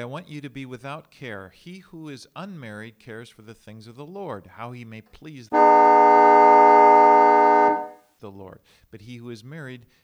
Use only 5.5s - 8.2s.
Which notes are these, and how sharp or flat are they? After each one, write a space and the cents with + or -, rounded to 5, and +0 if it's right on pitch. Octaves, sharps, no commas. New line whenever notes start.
B3 +0 D#4 -40 G#4 +0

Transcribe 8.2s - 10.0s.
the Lord. But he who is married